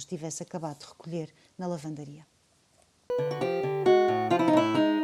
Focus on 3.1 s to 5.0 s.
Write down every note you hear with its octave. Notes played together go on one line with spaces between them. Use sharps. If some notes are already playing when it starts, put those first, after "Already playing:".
Already playing: B4
D3
F#4
F3 G4
D3
G#3 F#4
A2
F3 F4
E4
D#4
A2 E4
G#3 D#4